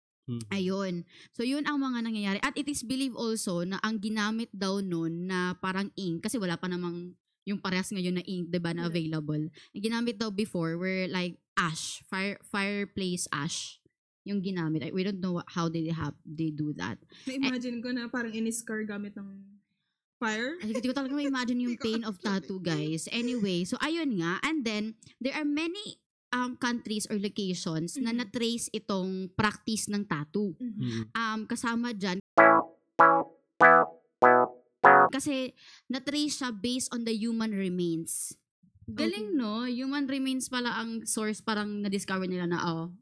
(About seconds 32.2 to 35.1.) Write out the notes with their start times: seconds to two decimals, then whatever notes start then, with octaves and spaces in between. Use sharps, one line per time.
32.38 A2 E3 C#4 E4
32.99 E3 C#4 E4
33.61 E3 B3 E4
34.22 B2 B3 E4
34.84 C#3 F#3 B3